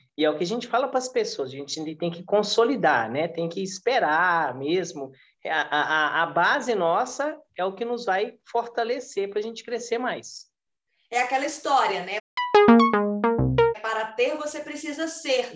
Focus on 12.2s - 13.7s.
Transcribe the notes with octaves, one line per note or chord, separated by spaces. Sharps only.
B5
G#4
A#3
C#6
G#3
A#3
C2
A#4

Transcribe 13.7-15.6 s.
Para ter, você precisa ser.